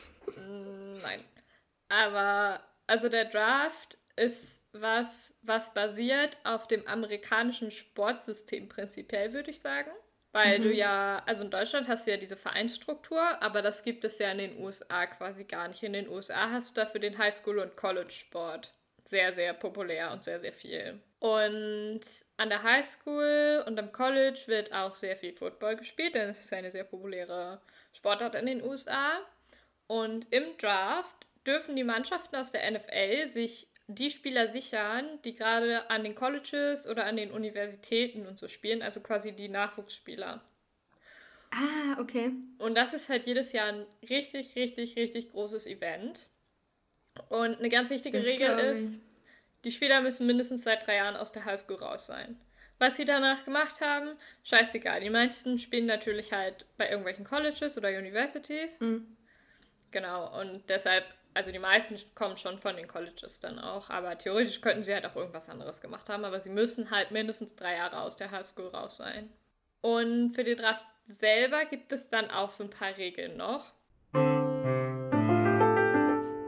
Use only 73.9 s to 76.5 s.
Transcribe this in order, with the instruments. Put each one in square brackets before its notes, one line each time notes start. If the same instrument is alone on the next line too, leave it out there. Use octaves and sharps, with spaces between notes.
[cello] D3 [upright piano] C4
[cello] C3
[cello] A2 [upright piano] D4
[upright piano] F4
G4
A4
G4
D4
A4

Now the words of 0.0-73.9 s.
Mm, nein. Aber, also der Draft ist was, was basiert auf dem amerikanischen Sportsystem prinzipiell, würde ich sagen. Weil mhm. du ja, also in Deutschland hast du ja diese Vereinsstruktur, aber das gibt es ja in den USA quasi gar nicht. In den USA hast du dafür den Highschool- und College-Sport. Sehr, sehr populär und sehr, sehr viel. Und an der Highschool und am College wird auch sehr viel Football gespielt, denn es ist eine sehr populäre Sportart in den USA. Und im Draft dürfen die Mannschaften aus der NFL sich die Spieler sichern, die gerade an den Colleges oder an den Universitäten und so spielen, also quasi die Nachwuchsspieler. Ah, okay. Und das ist halt jedes Jahr ein richtig, richtig, richtig großes Event. Und eine ganz wichtige das Regel ist, die Spieler müssen mindestens seit drei Jahren aus der Highschool raus sein. Was sie danach gemacht haben, scheißegal. Die meisten spielen natürlich halt bei irgendwelchen Colleges oder Universities. Mhm. Genau, und deshalb, also die meisten kommen schon von den Colleges dann auch, aber theoretisch könnten sie halt auch irgendwas anderes gemacht haben, aber sie müssen halt mindestens drei Jahre aus der Highschool raus sein. Und für den Draft selber gibt es dann auch so ein paar Regeln noch.